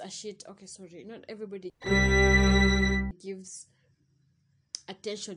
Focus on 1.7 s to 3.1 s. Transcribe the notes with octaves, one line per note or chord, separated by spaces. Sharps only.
C2 G3 B6